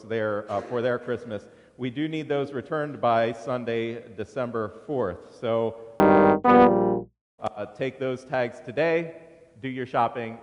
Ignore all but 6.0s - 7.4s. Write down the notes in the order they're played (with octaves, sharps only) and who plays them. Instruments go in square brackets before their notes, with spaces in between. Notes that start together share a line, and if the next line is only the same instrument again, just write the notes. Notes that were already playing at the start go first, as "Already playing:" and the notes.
Already playing: [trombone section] G#1 G2 D#3 G3
A#1 A#2 G3 B3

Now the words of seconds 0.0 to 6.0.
there uh, for their Christmas. We do need those returned by Sunday, December 4th. So